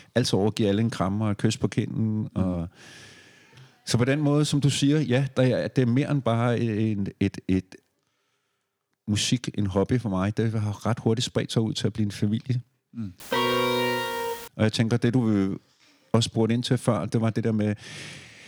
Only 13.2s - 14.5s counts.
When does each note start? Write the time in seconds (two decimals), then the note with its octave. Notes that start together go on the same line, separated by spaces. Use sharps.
13.32 B2 A#4 C5 B5 C#6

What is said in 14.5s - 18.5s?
Og jeg tænker, det du øh, også spurgte ind til før, det var det der med,